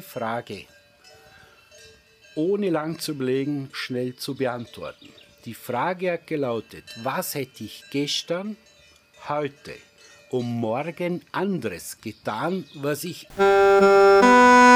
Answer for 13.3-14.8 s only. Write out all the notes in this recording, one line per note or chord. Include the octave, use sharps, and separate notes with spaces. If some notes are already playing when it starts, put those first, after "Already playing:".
G3
G3
B3